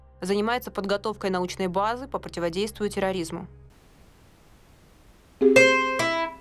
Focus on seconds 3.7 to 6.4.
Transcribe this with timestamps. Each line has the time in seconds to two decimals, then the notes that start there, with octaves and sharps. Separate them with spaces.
5.41 C4 G4 G#4
5.56 C5
5.99 E4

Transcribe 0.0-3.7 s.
Занимается подготовкой научной базы по противодействию терроризму.